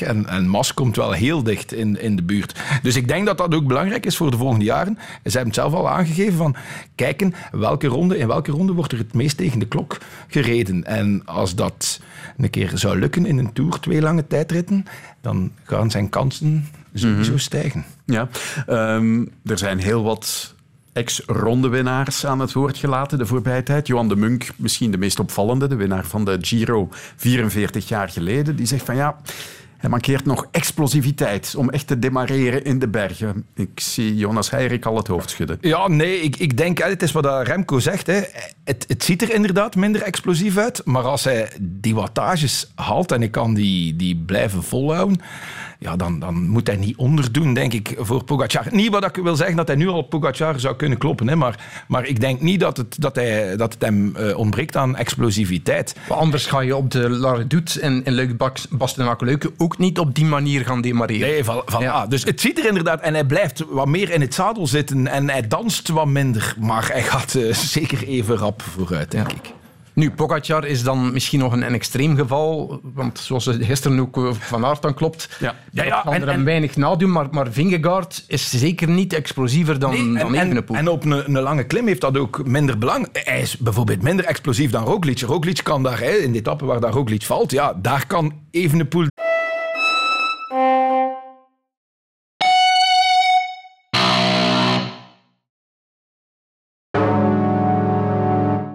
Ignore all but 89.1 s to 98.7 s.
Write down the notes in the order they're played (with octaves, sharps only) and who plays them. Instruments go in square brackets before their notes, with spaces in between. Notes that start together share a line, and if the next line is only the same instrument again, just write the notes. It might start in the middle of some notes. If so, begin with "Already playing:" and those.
[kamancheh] E5
E6
C4
[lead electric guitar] F#5
B1
[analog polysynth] G#2 D3 F#3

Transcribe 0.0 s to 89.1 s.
En, en Mas komt wel heel dicht in, in de buurt. Dus ik denk dat dat ook belangrijk is voor de volgende jaren. Ze hebben het zelf al aangegeven van kijken welke ronde, in welke ronde wordt er het meest tegen de klok gereden. En als dat een keer zou lukken in een Tour, twee lange tijdritten, dan gaan zijn kansen sowieso stijgen. Ja, ehm, er zijn heel wat ex-rondewinnaars aan het woord gelaten de voorbije tijd. Johan de Munk, misschien de meest opvallende, de winnaar van de Giro 44 jaar geleden, die zegt van ja, hij mankeert nog explosiviteit om echt te demareren in de bergen. Ik zie Jonas Heirik al het hoofd schudden. Ja, nee, ik, ik denk, het is wat dat Remco zegt. Hè. Het, het ziet er inderdaad minder explosief uit. Maar als hij die wattages haalt en hij kan die, die blijven volhouden, ja, dan, dan moet hij niet onderdoen, denk ik, voor Pogacar. Niet wat ik wil zeggen dat hij nu al Pogacar zou kunnen kloppen. Hè, maar, maar ik denk niet dat het, dat hij, dat het hem eh, ontbreekt aan explosiviteit. Maar anders ga je op de La Redoute en in Luik Bastenaken ook niet op die manier gaan demareren. Nee, voilà. voilà. Dus het ziet er inderdaad... En hij blijft wat meer in het zadel zitten en hij danst wat minder. Maar hij gaat eh, zeker even rap vooruit, denk ik. Nu, Pogacar is dan misschien nog een, een extreem geval, want zoals het gisteren ook eh, Van Aert dan klopt, ja, ja, ja, kan en- er hem en- weinig nadoen, maar, maar Vingegaard is zeker niet explosiever dan, Nee, dan en, en, Evenepoel. en op een, een lange klim heeft dat ook minder belang. Hij is bijvoorbeeld minder explosief dan Roglic. Roglic kan daar, hè, in de etappe waar daar Roglic valt, ja, daar kan Evenepoel,